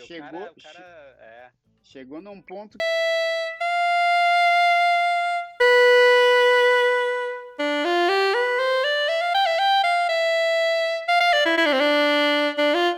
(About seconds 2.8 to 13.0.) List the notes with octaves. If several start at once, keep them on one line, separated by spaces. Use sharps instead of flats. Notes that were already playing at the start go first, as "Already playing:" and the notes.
Already playing: E5
F5
B4
D4
F4
G4
B4
C5
D5
E5
F5
G5
E5
G5
F5
E5
F5
F5
D5
E4
E4
D4
C4
D4
D4
F4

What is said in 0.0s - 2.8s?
Chegou, cara, o cara, é. chegou num ponto